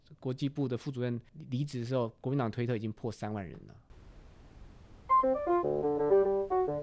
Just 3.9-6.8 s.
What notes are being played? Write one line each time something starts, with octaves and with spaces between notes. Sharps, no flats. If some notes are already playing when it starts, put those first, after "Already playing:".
C6
C4
D5
F4
D2
D3
D3
G3
G3
F#4
D3